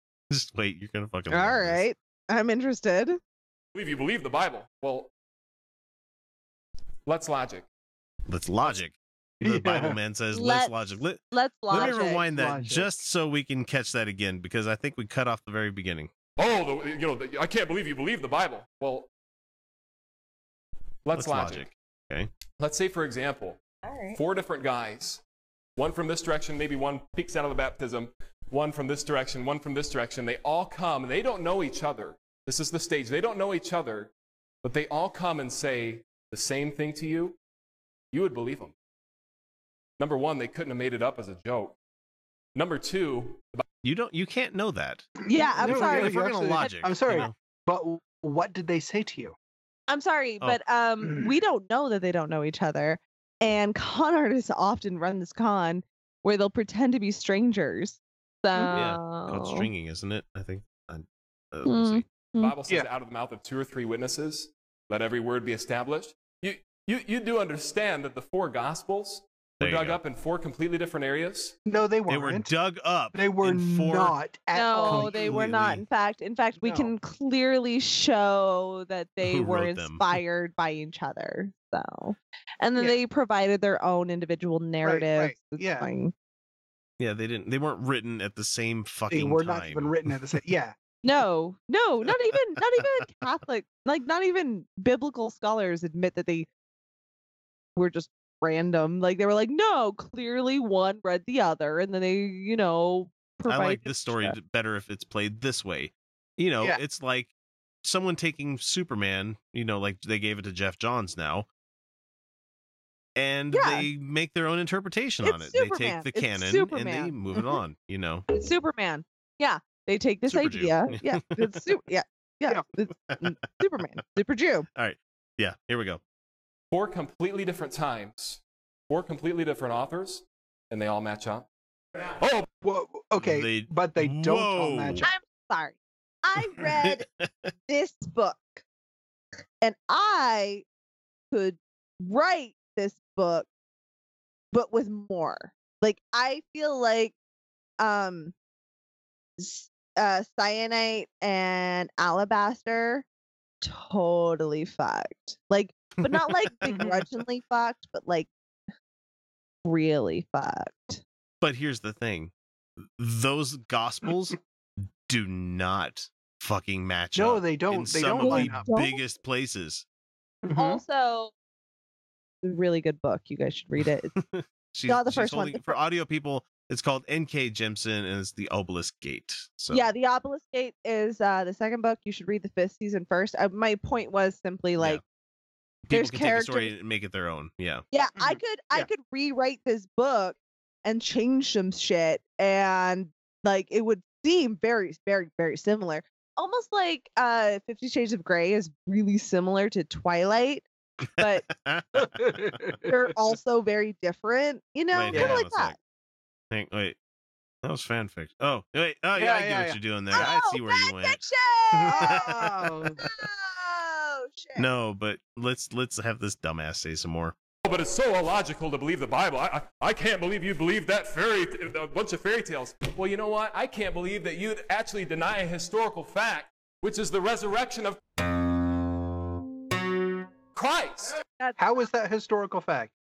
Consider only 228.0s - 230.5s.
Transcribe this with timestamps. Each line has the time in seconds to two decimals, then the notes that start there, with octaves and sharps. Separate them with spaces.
228.18 F2
229.71 F#3